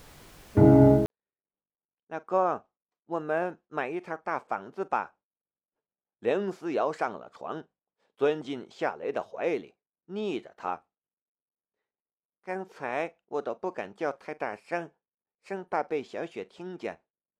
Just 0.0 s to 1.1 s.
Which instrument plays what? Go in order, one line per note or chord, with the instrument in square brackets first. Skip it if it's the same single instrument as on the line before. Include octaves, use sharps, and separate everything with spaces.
[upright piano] C2 C#3 [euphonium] G#3